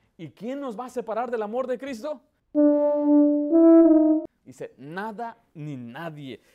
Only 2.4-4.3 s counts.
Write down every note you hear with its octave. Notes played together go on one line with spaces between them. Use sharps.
D4
E4
D#4